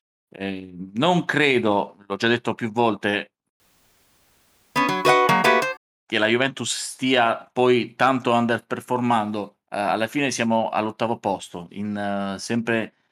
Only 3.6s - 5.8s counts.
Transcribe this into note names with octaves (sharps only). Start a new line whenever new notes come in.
B3 C#4
F#3
F#4 B4 D#5 F#5
F#3 G#3 A#3
A3 A#3 F#4 G4 B4
C5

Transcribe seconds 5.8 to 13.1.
che la Juventus stia poi tanto underperformando, uh, alla fine siamo all'ottavo posto, in, uh, sempre